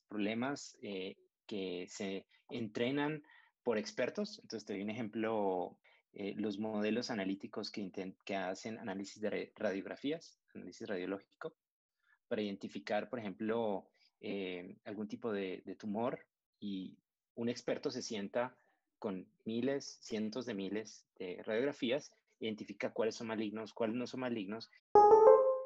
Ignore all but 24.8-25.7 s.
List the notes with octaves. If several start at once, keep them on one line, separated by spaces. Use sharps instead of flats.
G#4
A4
C5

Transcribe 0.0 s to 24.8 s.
Problemas eh, que se entrenan por expertos. Entonces, te doy un ejemplo, eh, los modelos analíticos que, que hacen análisis de radiografías, análisis radiológico, para identificar, por ejemplo, eh, algún tipo de, de tumor y un experto se sienta con miles, cientos de miles de radiografías, identifica cuáles son malignos, cuáles no son malignos